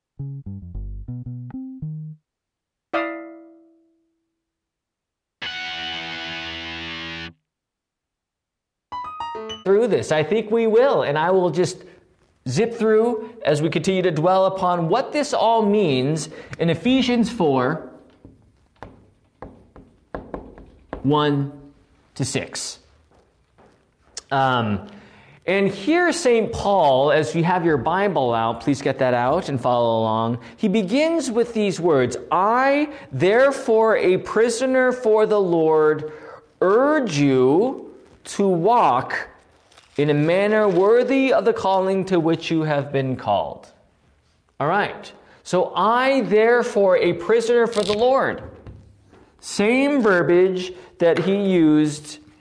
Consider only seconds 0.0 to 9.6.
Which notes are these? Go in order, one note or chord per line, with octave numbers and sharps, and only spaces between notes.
C#3
G2
F2
G1
B2
B2
C4
D#3
E4 D5 E5 F5 D#6
E2 F#5
B5
D#6
A#5
A3
F#7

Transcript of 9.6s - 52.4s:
through this? I think we will, and I will just zip through as we continue to dwell upon what this all means in Ephesians 4 1 to 6. Um, and here, St. Paul, as you have your Bible out, please get that out and follow along. He begins with these words I, therefore, a prisoner for the Lord, urge you to walk in a manner worthy of the calling to which you have been called. All right. So I, therefore, a prisoner for the Lord. Same verbiage that he used